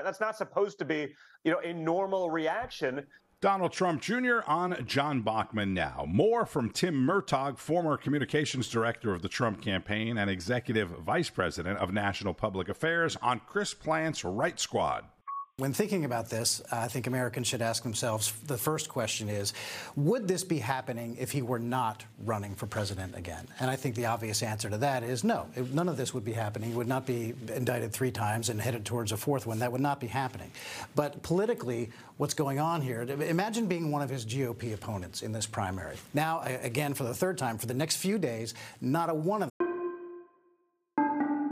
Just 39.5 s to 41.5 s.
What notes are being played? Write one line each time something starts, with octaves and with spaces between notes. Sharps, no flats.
F4
D4
C#4